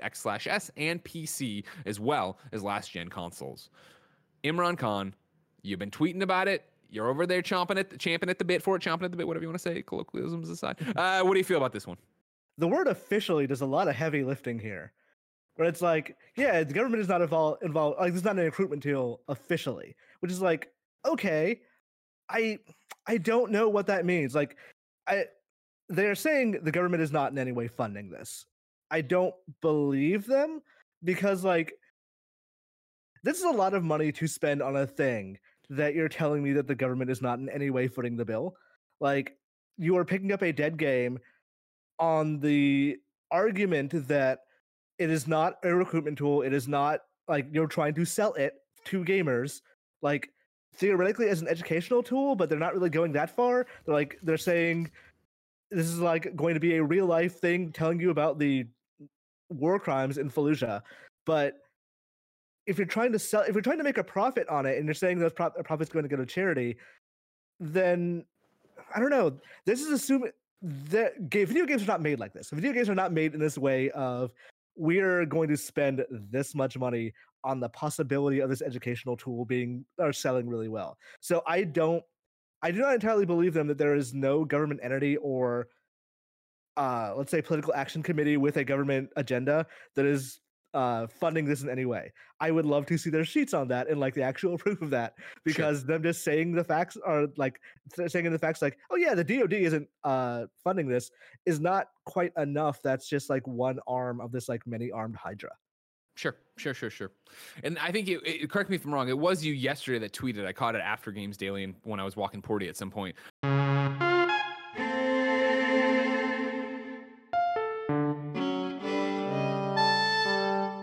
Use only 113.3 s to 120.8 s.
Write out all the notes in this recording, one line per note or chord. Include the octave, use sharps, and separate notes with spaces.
C#3
F4
G#5
A#3 C4 A4
F5
A4
D3
F#3 C#4
G3 D4 A4 B4
C#3 D#5
A4 A5
G3